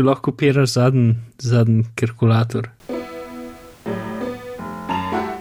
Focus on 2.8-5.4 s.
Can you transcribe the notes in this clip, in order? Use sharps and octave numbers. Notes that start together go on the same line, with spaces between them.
B3 E4
A2 F#3 G3
B3
F1
F#2 A5 A#5 F7
A3 E4 F#4 G4 E5 F#5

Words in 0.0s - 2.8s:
lahko kopiraš zadnji, zadnji kalkulator,